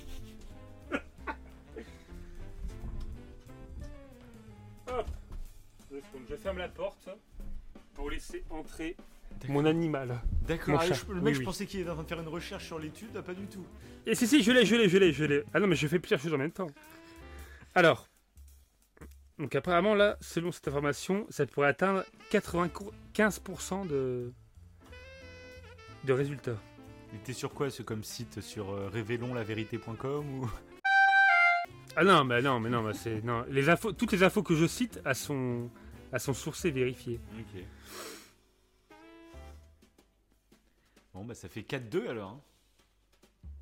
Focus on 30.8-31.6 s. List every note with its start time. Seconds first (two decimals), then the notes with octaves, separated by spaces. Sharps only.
30.85 G5
31.07 G5
31.29 F5